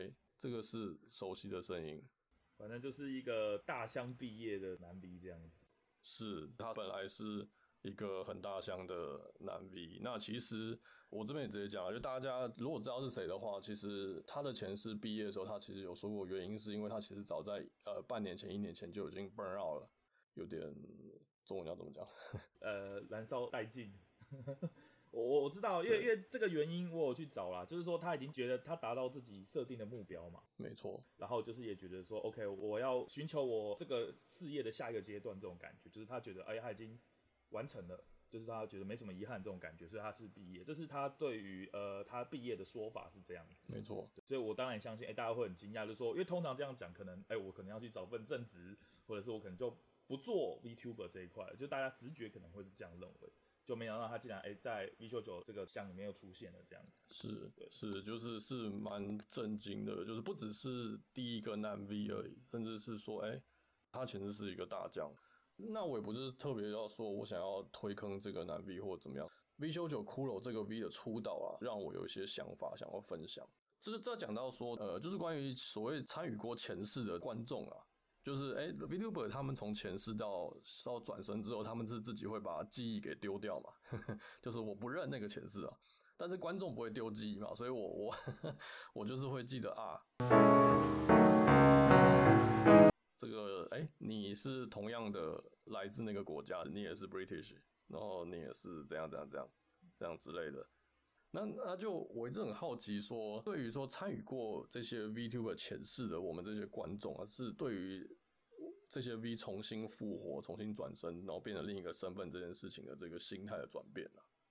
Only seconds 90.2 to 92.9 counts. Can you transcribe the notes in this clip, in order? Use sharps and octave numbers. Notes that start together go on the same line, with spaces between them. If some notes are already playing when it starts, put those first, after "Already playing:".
Already playing: B2
G#3 C#4 E4 A4
D#2
D#3 F#3 A3
C#2
B2 F#3
A2
E3 G#3 D#4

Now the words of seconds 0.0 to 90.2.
欸这个是熟悉的声音。反正就是一个大箱毕业的男 V 这样子。是他本来是 一个很大箱的男 V。那其实 我这边也直接讲了，就大家如果知道是谁的话，其实他的前世毕业的时候，他其实有说过原因，是因为他其实早在呃半年前、一年前就已经 burn out 了，有点中文要怎么讲？呃，燃烧殆尽。我我知道，因为因为这个原因，我有去找啦，就是说他已经觉得他达到自己设定的目标嘛，没错。然后就是也觉得说，OK，我要寻求我这个事业的下一个阶段，这种感觉，就是他觉得，哎，他已经 完成了，就是他觉得没什么遗憾这种感觉，所以他是毕业。这是他对于呃他毕业的说法是这样子，没错。所以我当然相信，哎，大家会很惊讶，就是说，因为通常这样讲，可能，哎，我可能要去找份正职，或者是我可能就 不做 VTuber 这一块，就大家直觉可能会是这样认为。就没想到他竟然哎，在 V 九九这个箱里面又出现了这样子，是对是就是是蛮震惊的，就是不只是第一个男 V 而已，甚至是说哎，他其实是一个大将。那我也不是特别要说我想要推坑这个男 V 或者怎么样 V 九九骷髅这个 V 的出道啊，让我有一些想法想要分享。这这讲到说呃，就是关于所谓参与过前世的观众啊。就是哎、，Vtuber 他们从前世到 到转生之后，他们是自己会把记忆给丢掉嘛？就是我不认那个前世啊，但是观众不会丢记忆嘛，所以我我我就是会记得啊，